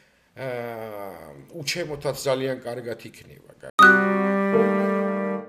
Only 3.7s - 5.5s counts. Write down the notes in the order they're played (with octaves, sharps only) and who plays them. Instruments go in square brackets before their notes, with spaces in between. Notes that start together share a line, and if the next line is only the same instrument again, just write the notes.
[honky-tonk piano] C3 F#4 [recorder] G3 [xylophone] D#6 F#6
[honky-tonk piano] D#3 A3 A#3